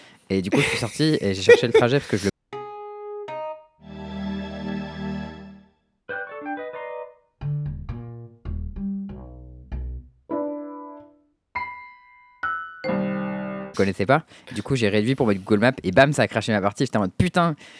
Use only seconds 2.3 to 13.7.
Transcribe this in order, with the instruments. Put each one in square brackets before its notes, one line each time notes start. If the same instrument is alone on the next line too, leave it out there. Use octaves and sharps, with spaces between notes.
[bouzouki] G#4
D#4
[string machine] D#2 G3 E5 A5 G#6 A6
[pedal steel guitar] B4 C5 D5 G5 F#6
A4 D5 C#6
D4 G5
B4 D#5
B4 D5 D#5 A#5 C6
[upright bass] D3
D#1
A#2
D#1
G3
B1
B1
[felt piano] D4 E4 B4
[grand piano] B5 C7
[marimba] E6 [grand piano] F#6
[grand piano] C2 D#3 [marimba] C5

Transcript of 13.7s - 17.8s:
connaissais pas. Du coup, j'ai réduit pour mettre Google Maps et bam, ça a craché ma partie. J'étais en mode putain,